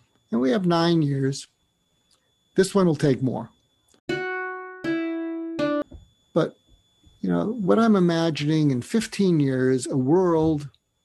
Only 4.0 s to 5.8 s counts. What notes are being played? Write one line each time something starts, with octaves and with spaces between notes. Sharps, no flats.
F#4
E4
D4